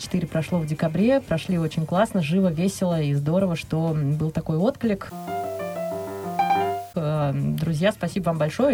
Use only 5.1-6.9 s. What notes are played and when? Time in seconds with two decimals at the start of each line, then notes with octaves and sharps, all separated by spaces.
5.11 F3
5.27 G2 F5
5.43 G2 E5
5.59 F3 D5
5.75 F3 E5
5.91 G2
6.07 G2
6.23 F3
6.39 F3 G5
6.50 G2 G5
6.60 F5